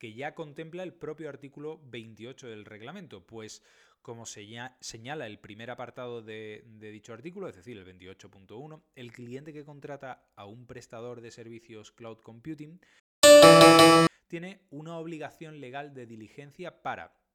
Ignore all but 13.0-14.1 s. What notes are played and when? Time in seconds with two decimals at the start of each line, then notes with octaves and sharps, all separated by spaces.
13.23 D4
13.43 E3
13.61 E3
13.79 E3